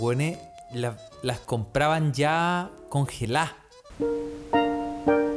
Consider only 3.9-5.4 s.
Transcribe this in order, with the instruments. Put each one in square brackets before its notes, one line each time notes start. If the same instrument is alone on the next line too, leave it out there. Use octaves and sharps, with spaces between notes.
[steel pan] D4 A#4
D4 A#4 F5 A#5
D4 A#4 D5 G5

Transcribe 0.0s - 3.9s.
buenos las compraban ya congeladas.